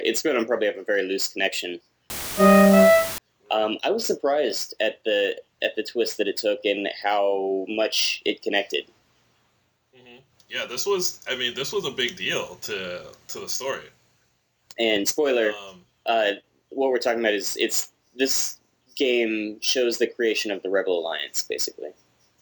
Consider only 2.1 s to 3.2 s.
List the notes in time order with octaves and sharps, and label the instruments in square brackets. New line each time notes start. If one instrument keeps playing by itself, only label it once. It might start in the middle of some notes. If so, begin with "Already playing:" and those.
[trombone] G3 [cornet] D#5
[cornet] E5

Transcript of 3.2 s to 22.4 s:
Um, I was surprised at the at the twist that it took and how much it connected. hmm Yeah, this was. I mean, this was a big deal to to the story. And spoiler, Um, uh, what we're talking about is it's this game shows the creation of the Rebel Alliance, basically.